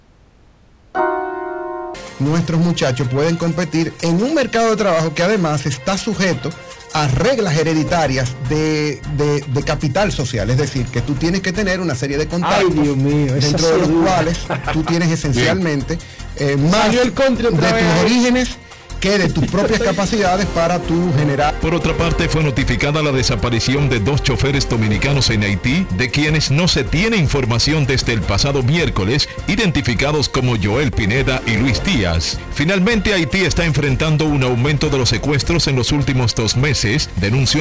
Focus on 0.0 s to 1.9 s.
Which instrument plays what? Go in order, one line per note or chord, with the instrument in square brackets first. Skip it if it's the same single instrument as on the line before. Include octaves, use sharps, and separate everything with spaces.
[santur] D#4 F4 F#4 F#5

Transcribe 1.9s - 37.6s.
nuestros muchachos pueden competir en un mercado de trabajo que además está sujeto a reglas hereditarias de, de- de capital social, es decir, que tú tienes que tener una serie de contactos Ay, Dios mío, esa dentro de los cuales tú tienes esencialmente eh, más de tus vez. orígenes que de tus propias capacidades para tu generar. Por otra parte, fue notificada la desaparición de dos choferes dominicanos en Haití, de quienes no se tiene información desde el pasado miércoles, identificados como Joel Pineda y Luis Díaz. Finalmente, Haití está enfrentando un aumento de los secuestros en los últimos dos meses, denunció